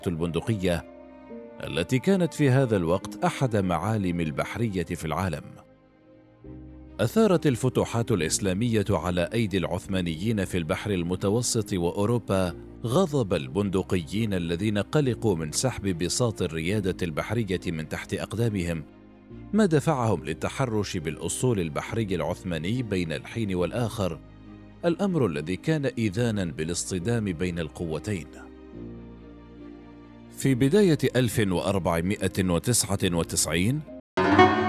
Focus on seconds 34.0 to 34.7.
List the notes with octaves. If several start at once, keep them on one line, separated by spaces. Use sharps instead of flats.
F#2
G2
G#2
A2 F#4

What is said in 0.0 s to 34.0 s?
البندقية التي كانت في هذا الوقت أحد معالم البحرية في العالم. أثارت الفتوحات الإسلامية على أيدي العثمانيين في البحر المتوسط وأوروبا غضب البندقيين الذين قلقوا من سحب بساط الريادة البحرية من تحت أقدامهم ما دفعهم للتحرش بالاسطول البحري العثماني بين الحين والآخر الأمر الذي كان اذانا بالاصطدام بين القوتين. في بداية 1499